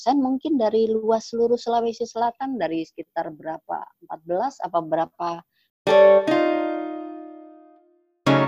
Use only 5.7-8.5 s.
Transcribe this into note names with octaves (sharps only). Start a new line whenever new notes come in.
G3 A4 C#5
D#4 F4
C#3 F#3 A3 C#4 D#4